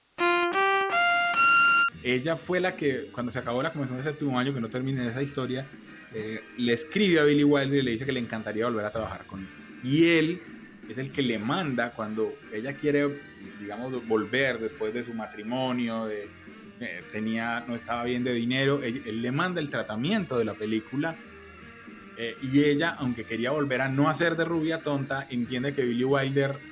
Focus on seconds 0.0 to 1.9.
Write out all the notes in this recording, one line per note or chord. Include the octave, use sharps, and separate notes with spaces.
F4
G4
F5
F6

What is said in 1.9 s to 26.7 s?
ella fue la que, cuando se acabó la convención del séptimo año, que no termine esa historia, eh, le escribe a Billy Wilder y le dice que le encantaría volver a trabajar con él. Y él es el que le manda cuando ella quiere, digamos, volver después de su matrimonio, eh, tenía, no estaba bien de dinero, él, le manda el tratamiento de la película. y ella, aunque quería volver a no hacer de rubia tonta, entiende que Billy Wilder